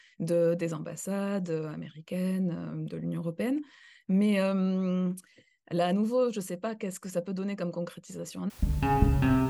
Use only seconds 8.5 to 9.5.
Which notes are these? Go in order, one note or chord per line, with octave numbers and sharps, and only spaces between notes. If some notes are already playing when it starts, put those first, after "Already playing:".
D3
C#3
C#3
C3